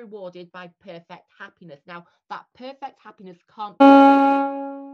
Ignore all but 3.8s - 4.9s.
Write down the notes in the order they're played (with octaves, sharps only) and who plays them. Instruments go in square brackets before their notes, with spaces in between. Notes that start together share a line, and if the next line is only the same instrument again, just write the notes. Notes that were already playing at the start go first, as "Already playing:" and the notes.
Already playing: [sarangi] C#4